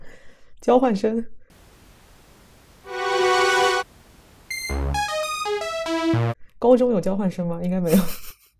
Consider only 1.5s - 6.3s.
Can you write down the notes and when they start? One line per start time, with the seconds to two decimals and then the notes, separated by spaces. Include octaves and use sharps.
2.83 F#4 G4 B4 F#5 C#6 F#6
4.51 C7
4.70 C#2
4.94 G#5
5.08 D#5
5.23 D#6
5.45 G#4
5.61 E5
5.86 E4
6.13 A#2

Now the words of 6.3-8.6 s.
高中有交换生吗？应该没有。